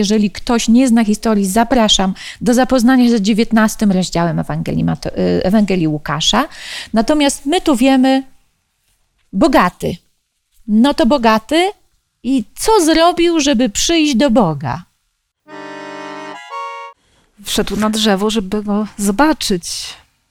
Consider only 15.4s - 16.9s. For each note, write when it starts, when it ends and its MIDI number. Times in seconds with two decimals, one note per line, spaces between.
15.48 16.30 50
15.48 16.30 55
15.48 16.30 63
16.34 16.50 77
16.34 16.50 80
16.34 16.50 83
16.51 16.87 70
16.51 16.87 73